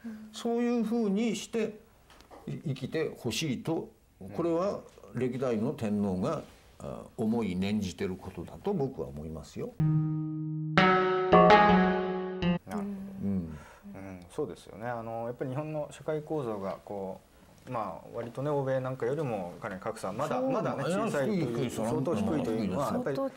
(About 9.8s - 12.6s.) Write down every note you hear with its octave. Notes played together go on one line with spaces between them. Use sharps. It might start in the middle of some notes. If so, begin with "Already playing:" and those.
Already playing: D#3
F#3
F3 G#4 D#5 F#5 C#6
G#3
F#3
F3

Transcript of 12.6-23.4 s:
えなるほど。うん。うん、そうですよね。あのやっぱり日本の社会構造がこうまあ割とね欧米なんかよりもかなり格差まだまだね小さいと低いう相当低いというのはやっぱり